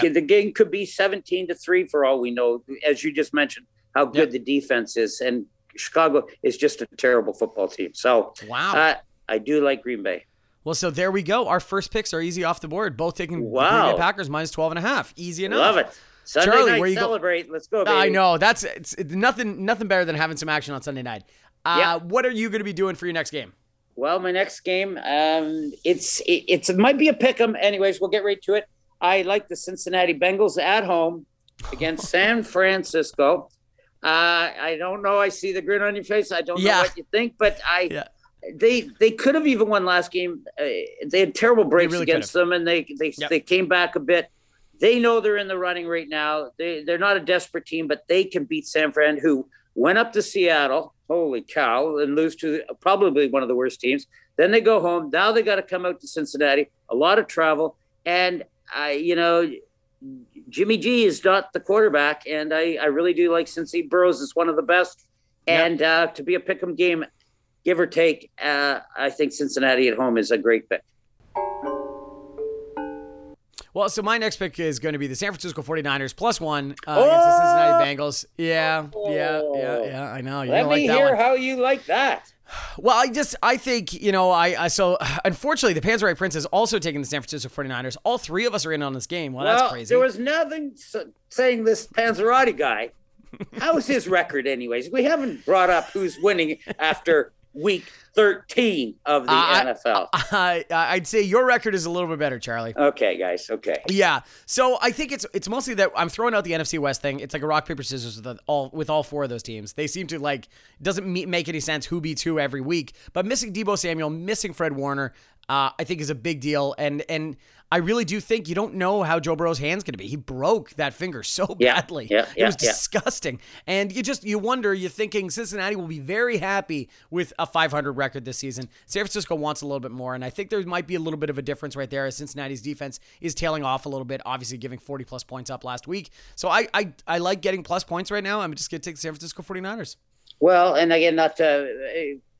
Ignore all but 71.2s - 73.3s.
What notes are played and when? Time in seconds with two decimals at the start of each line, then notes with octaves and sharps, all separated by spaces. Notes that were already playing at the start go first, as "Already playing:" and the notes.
71.35 F#4 G4 D5 G5 G#5 A#5
71.62 C#4 D4 G#4 C#5 C6
72.38 A4
72.77 D4 C5 A5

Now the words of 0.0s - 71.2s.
could- the game could be seventeen to three for all we know. As you just mentioned, how good the defense is, and Chicago is just a terrible football team. So wow. uh, I do like Green Bay. well, so there we go. Our first picks are easy off the board. Both taking the Green Wow. Bay Packers minus 12 and a half. Easy enough. Love it. Sunday Charlie, night where you go- celebrate. Let's go, baby. I know that's it's, it's nothing nothing better than having some action on Sunday night. Uh, Yeah. What are you going to be doing for your next game? Well, my next game, um, it's it, it's it might be a pick 'em. Anyways, we'll get right to it. I like the Cincinnati Bengals at home against San Francisco. Uh, I don't know. I see the grin on your face. I don't Yeah. know what you think, but I Yeah. they they could have even won last game. Uh, they had terrible breaks really against them, and they they Yep. they came back a bit. They know they're in the running right now. They they're not a desperate team, but they can beat San Fran, who went up to Seattle. Holy cow! And lose to probably one of the worst teams. Then they go home. Now they got to come out to Cincinnati. A lot of travel, and I, you know, Jimmy G is not the quarterback, and I, I really do like Cincy Burrows is one of the best. Yep. And uh, to be a pick'em game, give or take, uh, I think Cincinnati at home is a great pick.